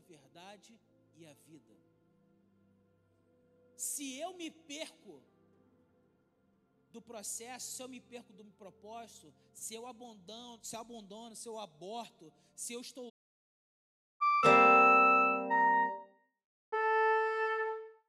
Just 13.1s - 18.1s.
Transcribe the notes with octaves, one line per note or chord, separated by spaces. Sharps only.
D6
G3 A#3 C4 E6
A#5
A4